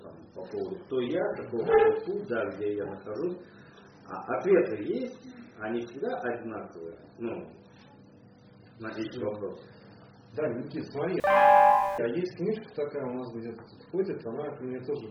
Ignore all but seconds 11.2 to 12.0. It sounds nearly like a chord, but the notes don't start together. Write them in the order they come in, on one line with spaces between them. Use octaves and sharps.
D5 G5 C6 B5 G#5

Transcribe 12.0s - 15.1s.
а есть книжка такая у нас где-то тут ходит, она ко мне тоже